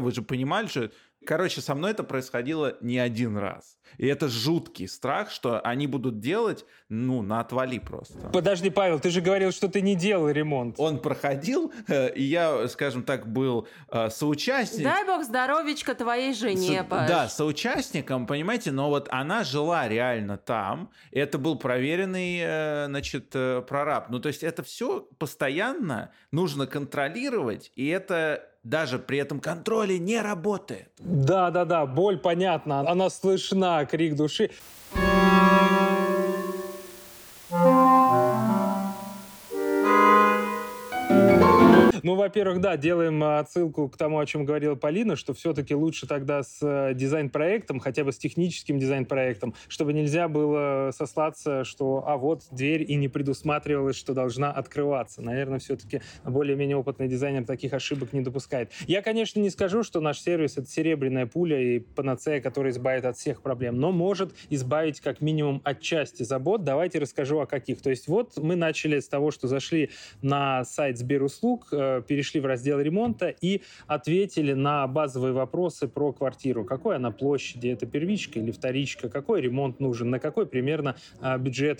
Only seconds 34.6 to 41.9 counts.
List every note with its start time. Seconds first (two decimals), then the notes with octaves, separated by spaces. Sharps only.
34.95 F#3 G3 F4 F#4 C#5 D5
37.52 F3
37.65 C4
37.85 C4
38.08 B2
38.32 A3
38.48 G3
39.51 D4 G4 A#4
39.84 G#3 B4
40.92 F#5
41.09 A#2 G3
41.28 F2 C#7
41.41 A4 A#4 C6 C#6
41.58 G#2 E3 F3 A3 A#3
41.72 F#4 B4 C#5 G6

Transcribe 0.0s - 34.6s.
Вы же понимали, что Короче, со мной это происходило не один раз. И это жуткий страх, что они будут делать, ну, на отвали просто. Подожди, Павел, ты же говорил, что ты не делал ремонт. Он проходил, э, и я, скажем так, был э, соучастником. Дай бог здоровечка твоей жене, Со- Паш. Да, соучастником, понимаете, но вот она жила реально там, и это был проверенный, э, значит, прораб. Ну, то есть это все постоянно нужно контролировать, и это даже при этом контроле не работает. Да, да, да, боль понятна, она слышна, крик души.